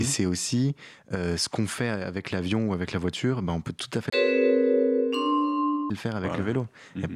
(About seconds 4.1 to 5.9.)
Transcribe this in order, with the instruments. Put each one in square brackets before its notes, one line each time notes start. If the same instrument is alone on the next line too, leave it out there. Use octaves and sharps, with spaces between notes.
[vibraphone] C4 F#4 G#4 A#4 B4 C#5
C#4 D4 C6